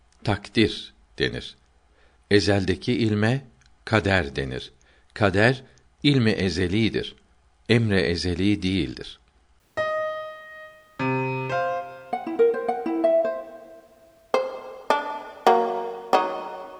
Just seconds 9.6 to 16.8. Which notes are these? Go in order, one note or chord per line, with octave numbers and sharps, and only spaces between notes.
D#5
C3
C5 F5
F#5
E4
A#4
C5
F#5
E4
E5
C5
C5
D4
F#3 A#3
F#3 D#4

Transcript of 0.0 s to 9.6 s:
takdir denir. Ezeldeki ilme kader denir. Kader ilmi ezelidir. Emre ezeli değildir.